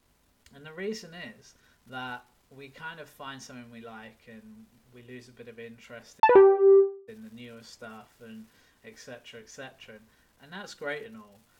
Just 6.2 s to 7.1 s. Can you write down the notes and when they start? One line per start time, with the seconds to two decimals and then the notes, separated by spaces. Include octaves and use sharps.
6.23 A5
6.29 B4
6.35 G4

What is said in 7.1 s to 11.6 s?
in the newer stuff and etc etc and that's great and all